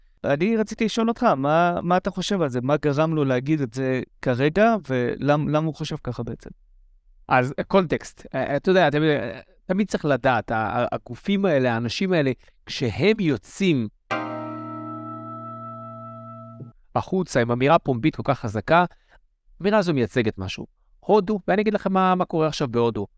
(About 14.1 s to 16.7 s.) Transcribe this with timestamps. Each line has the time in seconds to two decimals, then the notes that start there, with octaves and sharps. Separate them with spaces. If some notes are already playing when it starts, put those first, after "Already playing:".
14.11 A#2 C#4 D#4 G4 C5 E5 F5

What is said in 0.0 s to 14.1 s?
אני רציתי לשאול אותך, מה, מה אתה חושב על זה? מה גרם לו להגיד את זה כרגע, ולמה הוא חושב ככה בעצם? אז קונטקסט, אתה יודע, תמיד, תמיד צריך לדעת, הגופים האלה, האנשים האלה, כשהם יוצאים